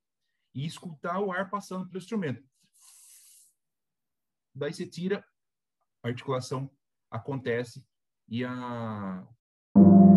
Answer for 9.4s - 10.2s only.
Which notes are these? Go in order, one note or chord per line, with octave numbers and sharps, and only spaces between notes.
G2 F3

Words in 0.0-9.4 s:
e escutar o ar passando pelo instrumento. Daí você tira, a articulação acontece e a,